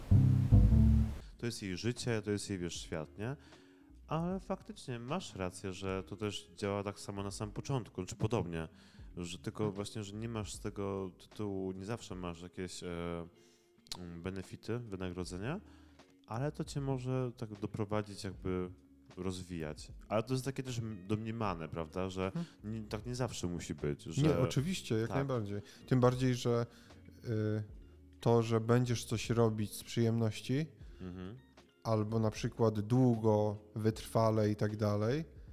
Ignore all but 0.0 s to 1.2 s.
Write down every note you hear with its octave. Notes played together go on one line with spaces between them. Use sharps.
G2 C3
G#1 G2 B2
C#2 A2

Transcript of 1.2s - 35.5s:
To jest jej życie, to jest jej, wiesz, świat, nie? Ale faktycznie masz rację, że to też działa tak samo na samym początku, czy podobnie, że tylko właśnie, że nie masz z tego tytułu, nie zawsze masz jakieś e, mm, benefity, wynagrodzenia, ale to cię może tak doprowadzić jakby rozwijać. Ale to jest takie też domniemane, prawda, że nie, tak nie zawsze musi być. Że... Nie, oczywiście, jak tak. najbardziej. Tym bardziej, że y, to, że będziesz coś robić z przyjemności, Mhm. albo na przykład długo, wytrwale i tak dalej,